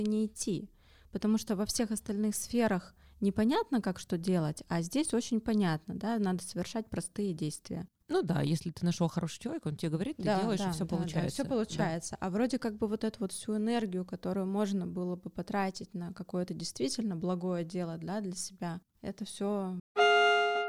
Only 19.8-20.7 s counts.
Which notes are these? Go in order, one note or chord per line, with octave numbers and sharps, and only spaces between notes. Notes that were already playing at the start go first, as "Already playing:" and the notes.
G#4 F5